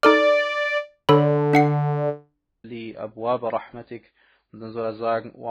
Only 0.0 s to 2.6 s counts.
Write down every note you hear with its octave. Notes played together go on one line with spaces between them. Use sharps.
D#4 A4 D5 F6
D3 A4 C#5 B5
D4 F#5 C7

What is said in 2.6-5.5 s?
لي أبواب رحمتك und dann soll er sagen, O